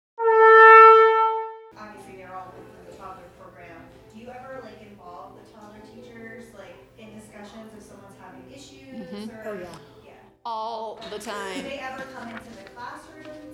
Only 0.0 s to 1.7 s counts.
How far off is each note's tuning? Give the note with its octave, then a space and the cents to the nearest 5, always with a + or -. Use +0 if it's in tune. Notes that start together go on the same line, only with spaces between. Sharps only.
A4 +20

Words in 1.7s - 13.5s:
obviously they're all within the toddler program. Do you ever like involve the toddler teachers like in discussions if someone's having issues mm-hmm. or? Oh, yeah. Yeah. All the time. Do they ever come into the classroom